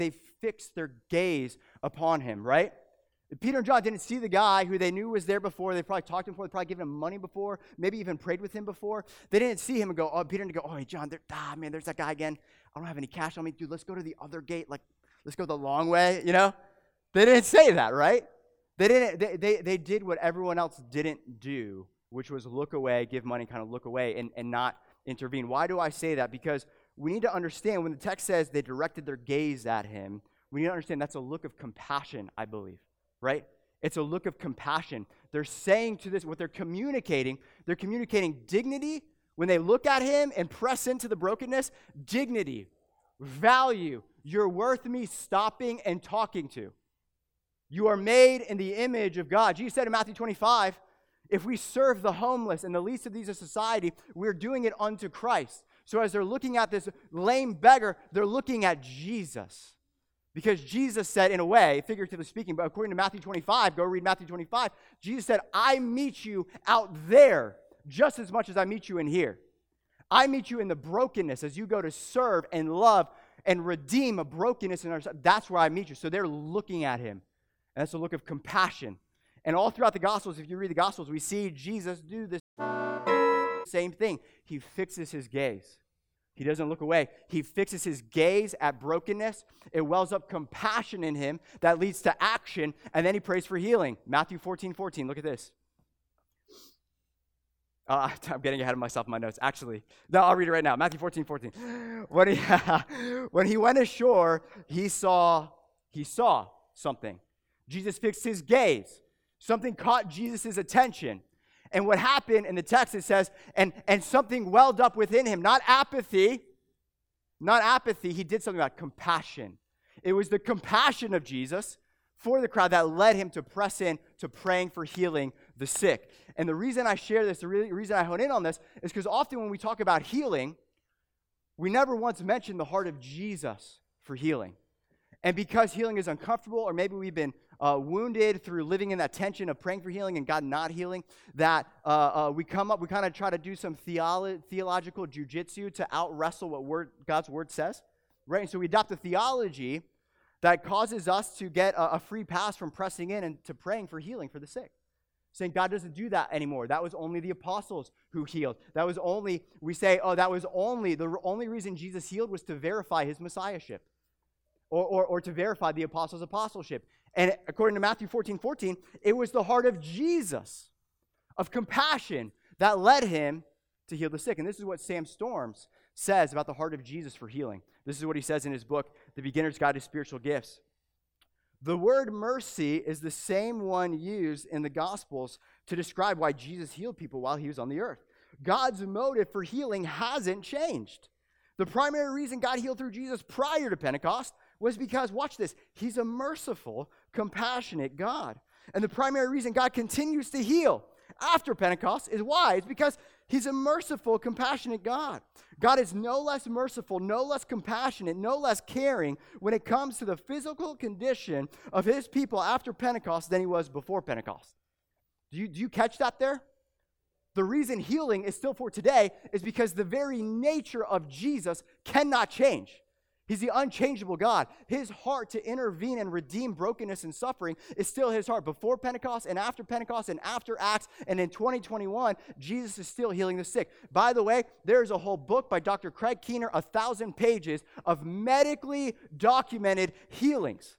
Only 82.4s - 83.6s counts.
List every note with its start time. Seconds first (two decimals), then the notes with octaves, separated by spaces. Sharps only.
82.59 B2 A3 D4
83.07 C#4 A#4 C5 B5 E6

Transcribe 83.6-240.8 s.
same thing. He fixes his gaze. He doesn't look away. He fixes his gaze at brokenness. It wells up compassion in him that leads to action, and then he prays for healing. Matthew 14 14. Look at this. Uh, I'm getting ahead of myself in my notes. Actually, no, I'll read it right now. Matthew 14 14. When he, when he went ashore, he saw, he saw something. Jesus fixed his gaze. Something caught Jesus' attention. And what happened in the text, it says, and, and something welled up within him, not apathy, not apathy. He did something about compassion. It was the compassion of Jesus for the crowd that led him to press in to praying for healing the sick. And the reason I share this, the reason I hone in on this, is because often when we talk about healing, we never once mention the heart of Jesus for healing. And because healing is uncomfortable, or maybe we've been uh, wounded through living in that tension of praying for healing and God not healing, that uh, uh, we come up, we kind of try to do some theolo- theological jujitsu to out wrestle what word, God's word says, right? And so we adopt a theology that causes us to get a, a free pass from pressing in and to praying for healing for the sick saying God doesn't do that anymore. That was only the apostles who healed. That was only, we say, oh, that was only, the only reason Jesus healed was to verify his messiahship or, or, or to verify the apostles' apostleship. And according to Matthew 14 14, it was the heart of Jesus, of compassion, that led him to heal the sick. And this is what Sam Storms says about the heart of Jesus for healing. This is what he says in his book, The Beginner's Guide to Spiritual Gifts. The word mercy is the same one used in the Gospels to describe why Jesus healed people while he was on the earth. God's motive for healing hasn't changed. The primary reason God healed through Jesus prior to Pentecost was because, watch this, he's a merciful, compassionate God. And the primary reason God continues to heal after Pentecost is why? It's because he's a merciful, compassionate God. God is no less merciful, no less compassionate, no less caring when it comes to the physical condition of his people after Pentecost than he was before Pentecost. Do you, do you catch that there? The reason healing is still for today is because the very nature of Jesus cannot change. He's the unchangeable God. His heart to intervene and redeem brokenness and suffering is still his heart. Before Pentecost and after Pentecost and after Acts and in 2021, Jesus is still healing the sick. By the way, there's a whole book by Dr. Craig Keener, a thousand pages of medically documented healings.